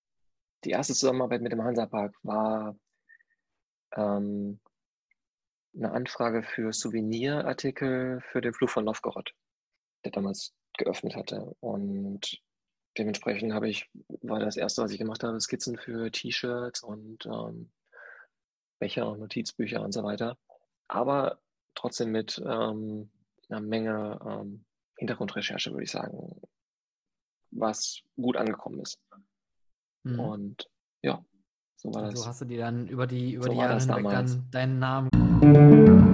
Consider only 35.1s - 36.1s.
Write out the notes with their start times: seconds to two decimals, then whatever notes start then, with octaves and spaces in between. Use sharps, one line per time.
35.13 A#1
35.30 A1
35.42 D3
35.55 D3
35.71 A3
35.86 F#2
35.99 C2